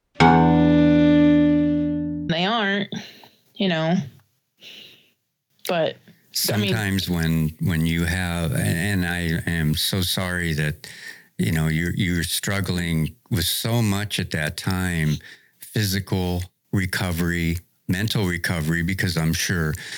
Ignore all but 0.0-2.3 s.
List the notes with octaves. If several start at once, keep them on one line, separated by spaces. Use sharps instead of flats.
E2 D4 F#5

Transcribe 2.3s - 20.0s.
they aren't, you know. But sometimes I mean, when when you have and I am so sorry that you know you're you're struggling with so much at that time physical recovery mental recovery because I'm sure